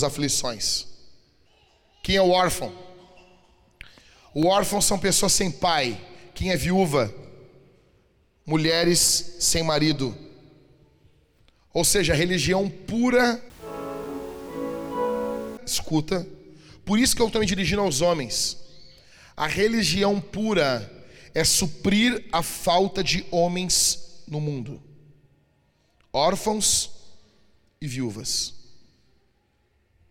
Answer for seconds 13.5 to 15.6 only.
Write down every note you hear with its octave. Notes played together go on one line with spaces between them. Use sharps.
E3 G#3 C#4 A4
F#3 C#4
E3 A3 C#4 B4
F#3 A3 C#4 B4